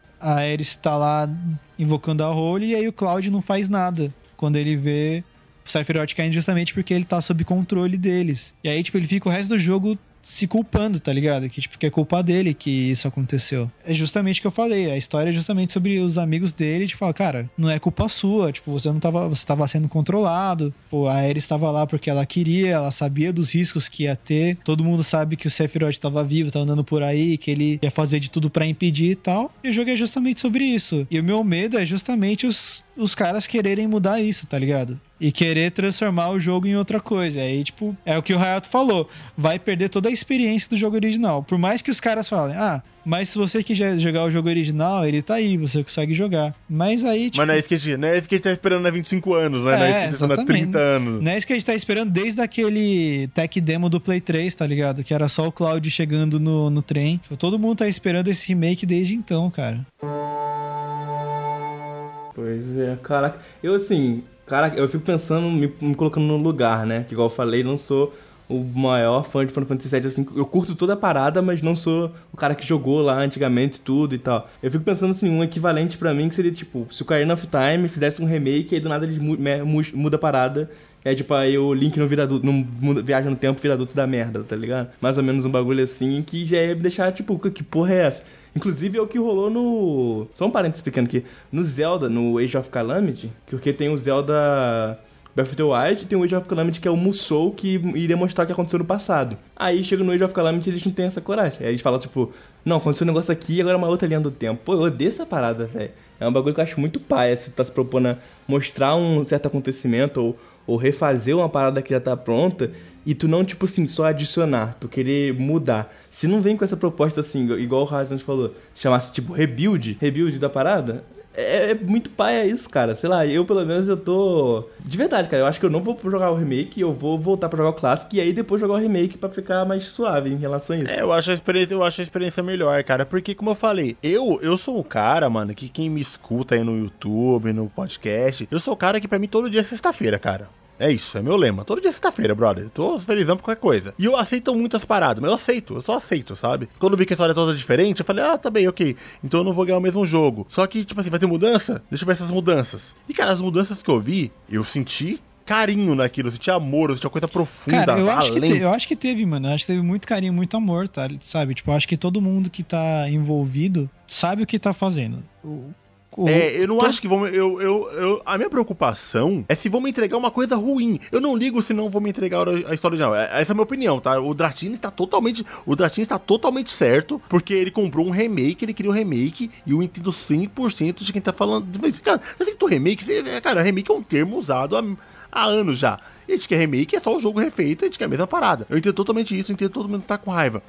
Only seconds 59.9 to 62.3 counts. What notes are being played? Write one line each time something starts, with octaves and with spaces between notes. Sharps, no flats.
D3 A4